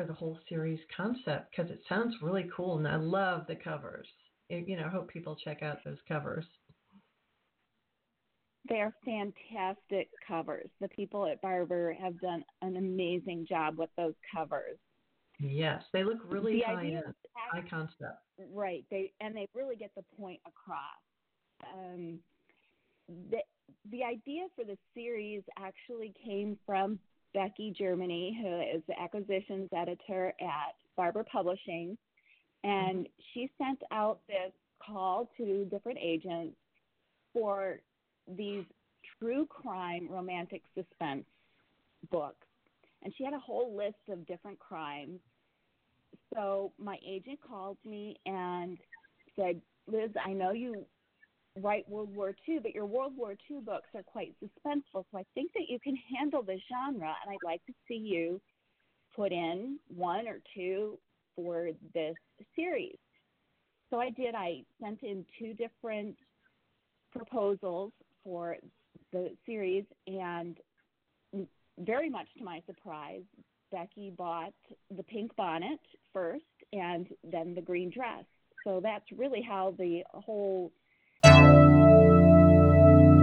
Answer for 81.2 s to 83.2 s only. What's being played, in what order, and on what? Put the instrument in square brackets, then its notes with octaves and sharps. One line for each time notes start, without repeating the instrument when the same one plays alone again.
[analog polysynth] F2 D3 E5